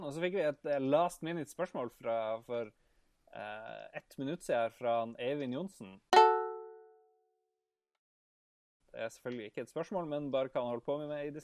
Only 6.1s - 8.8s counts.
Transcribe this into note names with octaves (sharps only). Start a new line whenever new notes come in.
F#4 A4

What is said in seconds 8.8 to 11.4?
Det er selvfølgelig ikke et spørsmål, men bare hva han holdt på med i det